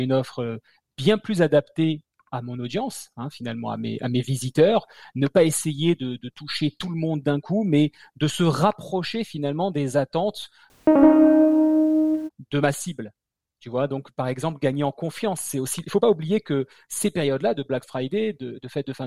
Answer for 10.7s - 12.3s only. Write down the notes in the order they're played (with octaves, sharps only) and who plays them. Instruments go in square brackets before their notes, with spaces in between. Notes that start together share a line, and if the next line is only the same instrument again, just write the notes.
[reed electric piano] D#4
C#4
D#4